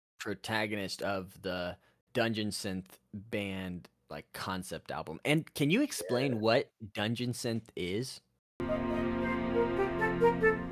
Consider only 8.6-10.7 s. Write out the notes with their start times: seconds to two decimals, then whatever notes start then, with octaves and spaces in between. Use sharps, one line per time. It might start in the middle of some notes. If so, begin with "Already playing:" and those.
Already playing: F2 C3 F3 A#3
8.68 D#5
8.90 D#5
9.22 C5
9.55 A#4
9.77 G4
9.99 A4
10.20 A#4
10.41 A4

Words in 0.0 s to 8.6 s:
protagonist of the Dungeon Synth band like concept album. And can you explain Yeah. what Dungeon Synth is?